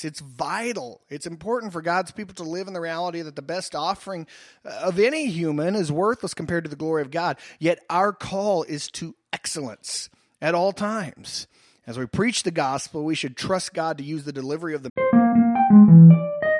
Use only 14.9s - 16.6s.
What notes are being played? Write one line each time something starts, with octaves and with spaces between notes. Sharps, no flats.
C5
A#3
A#3
G5
G#3
E3
D5
D#5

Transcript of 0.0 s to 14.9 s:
It's vital. It's important for God's people to live in the reality that the best offering uh, of any human is worthless compared to the glory of God. Yet our call is to excellence at all times. As we preach the gospel, we should trust God to use the delivery of the